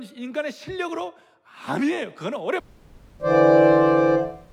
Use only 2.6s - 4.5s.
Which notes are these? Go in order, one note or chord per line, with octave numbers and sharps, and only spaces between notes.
D3 E3 C5 D5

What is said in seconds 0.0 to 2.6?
인간의 실력으로 아니에요. 그거는 오래